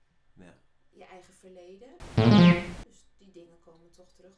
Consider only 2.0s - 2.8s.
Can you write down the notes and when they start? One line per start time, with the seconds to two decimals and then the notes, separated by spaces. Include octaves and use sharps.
2.18 A2
2.24 A#2
2.31 G#3
2.38 F3